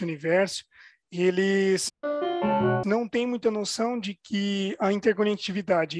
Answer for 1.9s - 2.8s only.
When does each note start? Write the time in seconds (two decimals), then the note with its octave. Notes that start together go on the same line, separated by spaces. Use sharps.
2.03 D4
2.22 F4 F#4
2.42 C2 C#3 G#3 C#5 A5
2.60 B2 F#4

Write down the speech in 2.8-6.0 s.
não têm muita noção de que a interconectividade